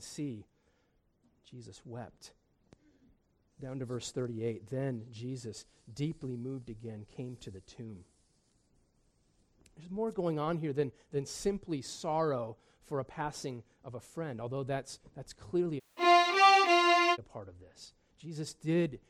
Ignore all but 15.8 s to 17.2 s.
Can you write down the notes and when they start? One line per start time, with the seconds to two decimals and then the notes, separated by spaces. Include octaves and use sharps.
16.01 F4
16.34 G4
16.67 F4